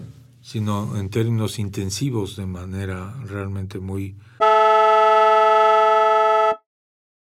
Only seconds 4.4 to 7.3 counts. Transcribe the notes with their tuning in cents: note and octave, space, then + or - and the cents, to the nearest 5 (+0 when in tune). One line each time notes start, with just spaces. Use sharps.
A4 -30 E5 +0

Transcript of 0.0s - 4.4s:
sino en términos intensivos de manera realmente muy,